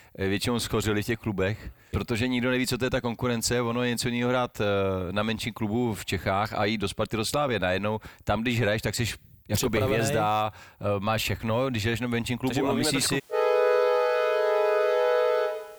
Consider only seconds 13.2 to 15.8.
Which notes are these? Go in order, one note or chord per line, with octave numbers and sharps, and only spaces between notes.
G#4 A4 B4 D#5